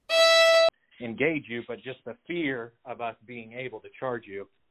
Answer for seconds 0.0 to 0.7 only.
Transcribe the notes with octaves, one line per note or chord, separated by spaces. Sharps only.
E5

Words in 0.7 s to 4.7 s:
engage you, but just the fear of us being able to charge you